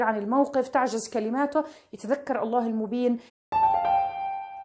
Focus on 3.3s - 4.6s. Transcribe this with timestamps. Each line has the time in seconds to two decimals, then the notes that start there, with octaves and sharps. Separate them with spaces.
3.52 A5
3.63 G5
3.74 F5
3.85 G5